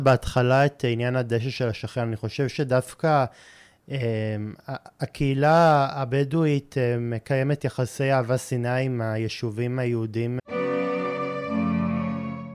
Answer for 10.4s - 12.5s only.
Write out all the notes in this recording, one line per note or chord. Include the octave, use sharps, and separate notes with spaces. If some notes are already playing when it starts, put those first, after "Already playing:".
C#3 F#3 B3 D5
F#2 C#3 F3 A3
C#5